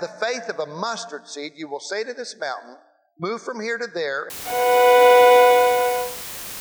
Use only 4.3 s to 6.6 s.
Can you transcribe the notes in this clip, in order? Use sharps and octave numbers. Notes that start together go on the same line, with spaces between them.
B4 F#5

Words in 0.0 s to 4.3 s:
the faith of a mustard seed, you will say to this mountain, Move from here to there,